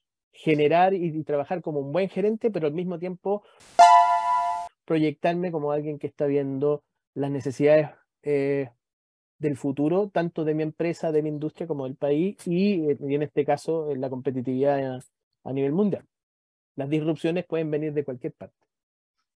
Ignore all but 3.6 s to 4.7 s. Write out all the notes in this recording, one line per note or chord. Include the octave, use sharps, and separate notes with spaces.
F5 A5 B5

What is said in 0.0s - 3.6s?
generar y, trabajar como un buen gerente, pero al mismo tiempo